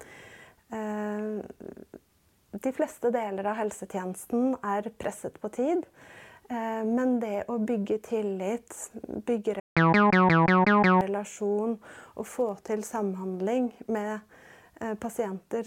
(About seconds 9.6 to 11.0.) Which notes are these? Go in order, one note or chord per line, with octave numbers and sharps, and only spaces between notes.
E3
G#3
F#3
E3
F#3
G#3
F#3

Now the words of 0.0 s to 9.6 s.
Eh, de fleste deler av helsetjenesten er presset på tid. Eh, men det å bygge tillit, bygge